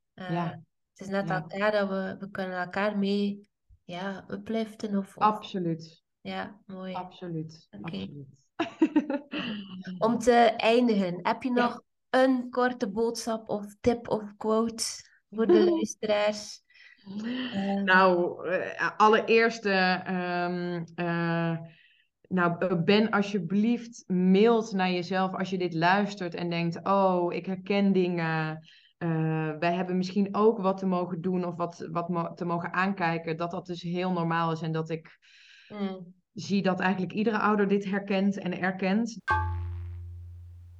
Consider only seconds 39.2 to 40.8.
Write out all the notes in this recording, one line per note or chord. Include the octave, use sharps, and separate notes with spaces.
F2 C#6 D6 G6